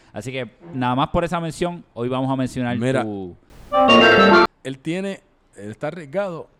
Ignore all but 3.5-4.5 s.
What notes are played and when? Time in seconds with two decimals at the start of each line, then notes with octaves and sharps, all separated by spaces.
3.73 C4 D5
3.88 F2 A2 A#3 C#5 D#5 F7
4.01 A4 A#4 E5 F5 G6
4.17 G3 E6
4.31 A3 F4 A5 D6 F6